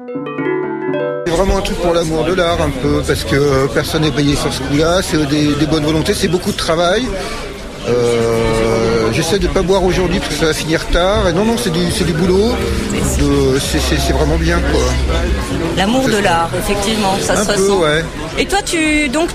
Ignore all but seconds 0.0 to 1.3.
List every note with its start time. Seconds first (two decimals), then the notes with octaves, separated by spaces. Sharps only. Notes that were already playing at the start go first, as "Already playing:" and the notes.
Already playing: B3
0.08 B4
0.15 D3
0.26 A4
0.38 D3 E4
0.45 F#4
0.63 A3 E4
0.82 F#4
0.88 D3
0.94 D5
1.00 B4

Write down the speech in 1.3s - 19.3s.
vraiment un truc pour l'amour de l'art, un peu, parce que personne n'est payé sur ce coup-là. C'est des, des bonnes volontés, c'est beaucoup de travail. Euh, J'essaie de pas boire aujourd'hui parce que ça va finir tard. Et non, non, c'est du, c'est du boulot. C'est- vraiment bien, quoi. L'amour de l'art, effectivement, ça Un se peu, ressent. ouais. Et toi, tu donc